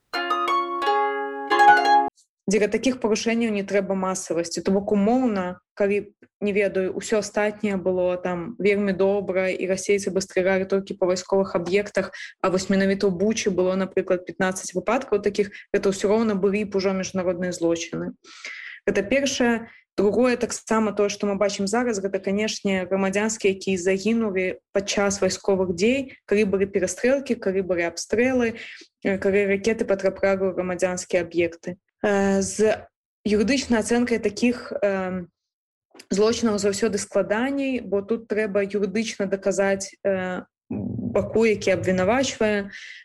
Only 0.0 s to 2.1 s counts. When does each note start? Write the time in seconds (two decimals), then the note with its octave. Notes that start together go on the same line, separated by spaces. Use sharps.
0.14 C#4 F4 F6
0.30 D#6
0.48 C#6
0.82 C#4 G#4
1.50 C#4 F4 G#4 C6
1.59 G#5
1.68 F#5
1.77 F5
1.85 G#5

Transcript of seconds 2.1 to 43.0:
дзеля такіх парушэнняў не трэба масавасці то бок умоўна калі не ведаю ўсё астатняе было там вельмі добра і расейцы бастрыгалі толькі па вайсковых аб'ектах а вось менавіта бучы было напрыклад 15 выпадкаў таких это ўсё роўна былі б ужо міжнародныя злочыны. Это першае. Другое таксама то что мы бачым зараз гэта канешне грамадзянскія якія загінулі падчас вайсковых дзей калі былі перастрэлкі калі былі абстрэлы калі ракеты патрапрагу грамадзянскія аб'екты з юрыдычнай ацэнкай таких злочынаў заўсёды складаней бо тут трэба юрыдычна даказаць баку які абвінавачвае